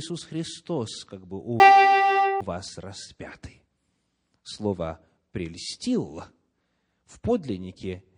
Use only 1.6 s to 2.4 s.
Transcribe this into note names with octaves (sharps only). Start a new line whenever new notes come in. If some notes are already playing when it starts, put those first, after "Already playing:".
Already playing: G4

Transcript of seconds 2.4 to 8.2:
вас распятый». Слово «прельстил» в подлиннике